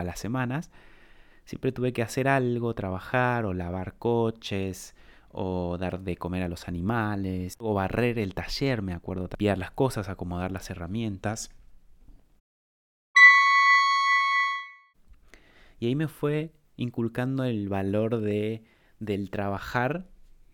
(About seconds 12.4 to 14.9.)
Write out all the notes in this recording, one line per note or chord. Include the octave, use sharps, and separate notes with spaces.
C#6 B6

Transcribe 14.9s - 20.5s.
Y ahí me fue inculcando el valor de, del trabajar